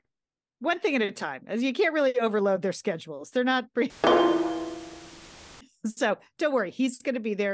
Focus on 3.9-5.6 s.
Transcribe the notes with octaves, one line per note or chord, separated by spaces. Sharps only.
E3 F4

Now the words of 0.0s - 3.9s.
one thing at a time as you can't really overload their schedules. They're not